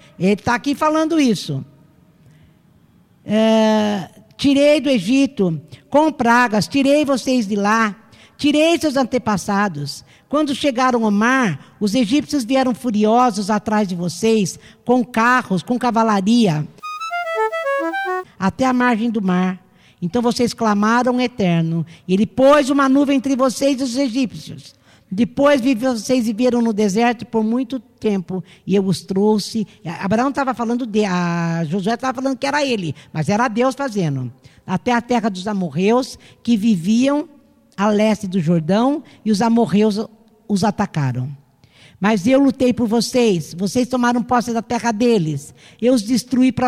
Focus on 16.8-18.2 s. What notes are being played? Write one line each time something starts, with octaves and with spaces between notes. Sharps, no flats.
D#6
E6
F5
E5
A4
E5
C#5
E4
G5
F#4